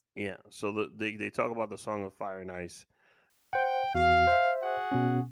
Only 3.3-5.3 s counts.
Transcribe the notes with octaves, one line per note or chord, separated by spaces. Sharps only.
C5 F#5 G5
E2 F#4 F5
C5 E5
F#4 G#4 F#5
B2 B3 C#4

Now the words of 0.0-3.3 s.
yeah, so the, they they talk about the song of fire and ice,